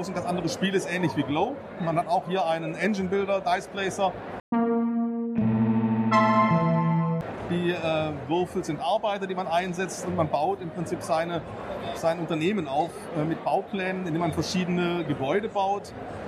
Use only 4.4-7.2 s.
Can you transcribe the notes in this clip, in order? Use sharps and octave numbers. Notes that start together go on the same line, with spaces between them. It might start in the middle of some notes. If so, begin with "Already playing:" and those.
A#3
A#2 A3
E5 A5 C6
E3